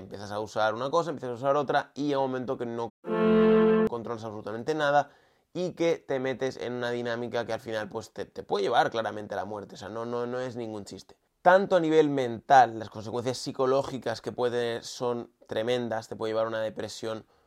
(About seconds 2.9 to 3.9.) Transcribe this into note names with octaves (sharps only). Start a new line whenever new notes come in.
F3 A3